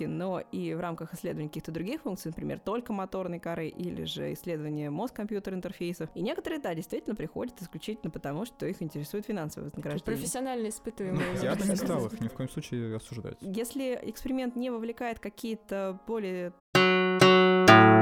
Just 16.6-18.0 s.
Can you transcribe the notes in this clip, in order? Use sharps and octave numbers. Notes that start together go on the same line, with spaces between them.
F#3
F#3
A2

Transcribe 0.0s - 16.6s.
но и в рамках исследований каких-то других функций, например, только моторной коры или же исследования мозг-компьютер интерфейсов. И некоторые, да, действительно приходят исключительно потому, что их интересует финансовое вознаграждение. Профессионально испытуемые. Ну, Я бы не стал их ни в коем случае осуждать. Если эксперимент не вовлекает какие-то более,